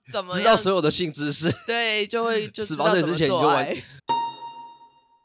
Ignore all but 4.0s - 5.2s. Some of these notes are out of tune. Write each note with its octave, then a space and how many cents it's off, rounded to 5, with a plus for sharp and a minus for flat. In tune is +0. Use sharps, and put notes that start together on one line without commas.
A#5 +0